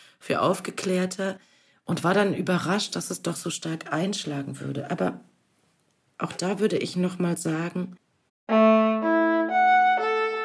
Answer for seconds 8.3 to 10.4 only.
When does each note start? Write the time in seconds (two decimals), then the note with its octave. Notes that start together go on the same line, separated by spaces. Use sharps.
8.49 A3
9.02 E4
9.52 F#5
10.00 A4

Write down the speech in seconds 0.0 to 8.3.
für aufgeklärter und war dann überrascht, dass es doch so stark einschlagen würde. Aber auch da würde ich noch mal sagen,